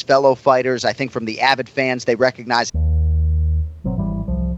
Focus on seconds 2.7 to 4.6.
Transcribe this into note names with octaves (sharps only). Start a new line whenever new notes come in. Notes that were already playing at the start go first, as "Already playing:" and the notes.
D#2
G#1 B2 F#3 C4
G#1 E3 G3
C2 F3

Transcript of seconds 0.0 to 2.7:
fellow fighters. I think from the avid fans, they recognize